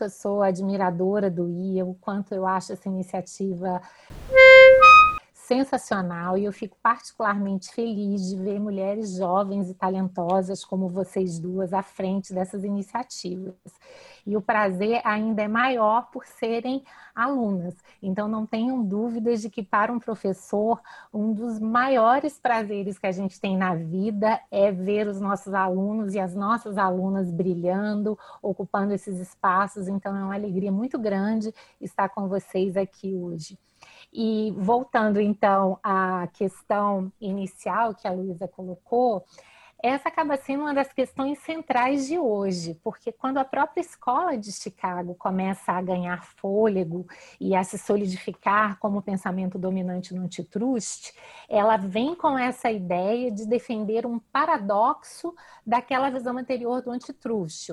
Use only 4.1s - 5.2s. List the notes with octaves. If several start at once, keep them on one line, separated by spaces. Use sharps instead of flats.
C5
D#6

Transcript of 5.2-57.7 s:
sensacional e eu fico particularmente feliz de ver mulheres jovens e talentosas como vocês duas à frente dessas iniciativas. E o prazer ainda é maior por serem alunas. Então, não tenham dúvidas de que, para um professor, um dos maiores prazeres que a gente tem na vida é ver os nossos alunos e as nossas alunas brilhando, ocupando esses espaços. Então, é uma alegria muito grande estar com vocês aqui hoje. E voltando então à questão inicial que a Luísa colocou, essa acaba sendo uma das questões centrais de hoje, porque quando a própria escola de Chicago começa a ganhar fôlego e a se solidificar como pensamento dominante no antitrust, ela vem com essa ideia de defender um paradoxo daquela visão anterior do antitrust,